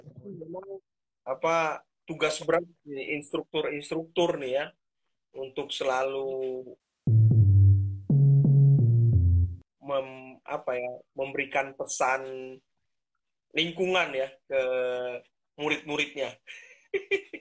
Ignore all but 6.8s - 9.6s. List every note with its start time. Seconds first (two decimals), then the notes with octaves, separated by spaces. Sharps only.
7.07 A2
7.31 A2
7.41 G2
8.10 C#3
8.45 C#3
8.79 A#2
9.13 F2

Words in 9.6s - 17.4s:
mem, apa ya memberikan pesan lingkungan ya ke murid-muridnya.